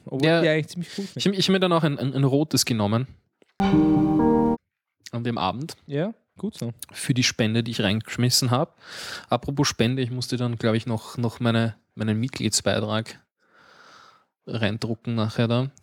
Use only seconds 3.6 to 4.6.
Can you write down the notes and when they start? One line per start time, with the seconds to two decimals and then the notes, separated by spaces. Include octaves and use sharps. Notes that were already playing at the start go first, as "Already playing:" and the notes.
Already playing: G3
3.72 D#3
3.96 D#3
4.19 A#3